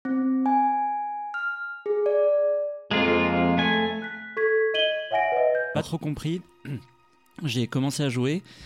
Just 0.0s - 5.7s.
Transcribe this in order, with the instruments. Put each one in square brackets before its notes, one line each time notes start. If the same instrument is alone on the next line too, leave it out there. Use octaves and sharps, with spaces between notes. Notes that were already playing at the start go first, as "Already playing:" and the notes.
[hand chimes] C4
G#5
F6
G#4
D5
[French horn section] F2 [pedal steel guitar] G#3 A#3 F4
[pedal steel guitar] A3 G#5
[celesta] F#6 B6
A4 C#6 G#6 B6
D#5 G#6 D#7 F#7 G7
C#5 E5 F#5 G#5 A#6 D7
B4 D#5
G6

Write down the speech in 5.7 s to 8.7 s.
pas trop compris. J'ai commencé à jouer